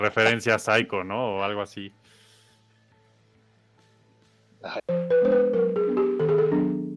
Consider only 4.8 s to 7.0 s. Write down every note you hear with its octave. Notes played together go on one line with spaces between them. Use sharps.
F3 C5
B4
G#3 B3 D4 C5
B4
F#3 A#4
G#4
B3 D4
G4
D#3 A4
G#4
A4
F#3 B3 D4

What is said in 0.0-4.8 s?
referencia a Psycho, ¿no? O algo así. Ajá,